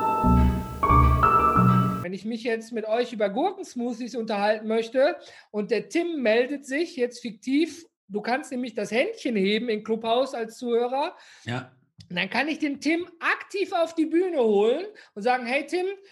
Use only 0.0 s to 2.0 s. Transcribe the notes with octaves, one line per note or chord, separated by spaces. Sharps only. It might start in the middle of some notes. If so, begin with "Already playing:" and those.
Already playing: A5 E6
C#2 B2 F#3 B3
C#6
C#2 B2 A3 D4 D6
E6
D6
B2 F#3 C#4 E6